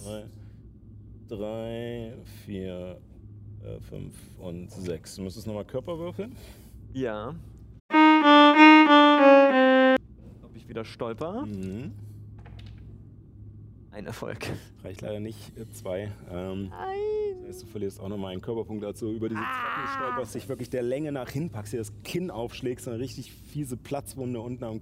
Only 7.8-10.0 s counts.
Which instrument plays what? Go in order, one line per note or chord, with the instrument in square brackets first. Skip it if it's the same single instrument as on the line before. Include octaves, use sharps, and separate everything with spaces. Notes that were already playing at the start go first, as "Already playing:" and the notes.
[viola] D#4
D4
D#4
D4
C#4
C4